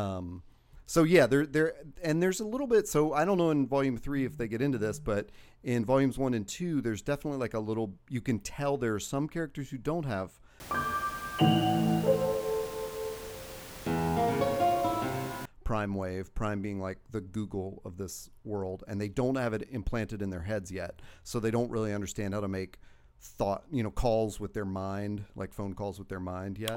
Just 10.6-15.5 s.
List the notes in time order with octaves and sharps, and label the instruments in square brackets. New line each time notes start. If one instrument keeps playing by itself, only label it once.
[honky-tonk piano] D6 G6
A1 A2 F#5 F7 F#7
A4 C5
[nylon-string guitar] E2
A#3
C#3
C#5
F4
E4
C3